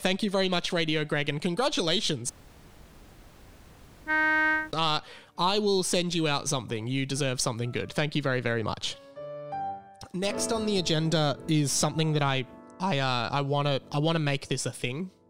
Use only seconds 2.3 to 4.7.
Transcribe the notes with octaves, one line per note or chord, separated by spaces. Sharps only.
D#4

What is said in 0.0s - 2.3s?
Thank you very much, Radio Greg, and congratulations.